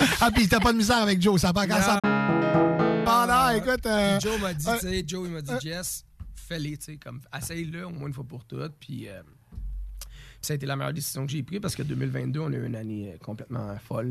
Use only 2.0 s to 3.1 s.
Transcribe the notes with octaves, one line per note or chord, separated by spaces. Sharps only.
C#3 G#3
E3
D#4
E3
E3 A3